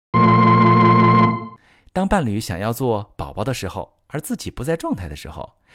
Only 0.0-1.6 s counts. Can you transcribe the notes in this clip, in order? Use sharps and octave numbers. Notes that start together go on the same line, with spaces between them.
A#2 F3 A3 C6